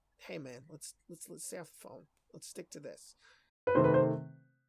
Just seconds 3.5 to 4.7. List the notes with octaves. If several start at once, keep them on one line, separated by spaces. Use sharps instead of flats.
B4
C3 D#3 A3 C4 C5
B4
C5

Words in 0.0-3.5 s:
hey man, let's let's let's stay off the phone. Let's stick to this.